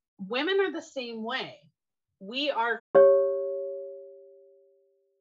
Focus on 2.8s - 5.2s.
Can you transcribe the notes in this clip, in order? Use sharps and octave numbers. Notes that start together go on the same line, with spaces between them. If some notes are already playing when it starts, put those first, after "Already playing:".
G4 C#5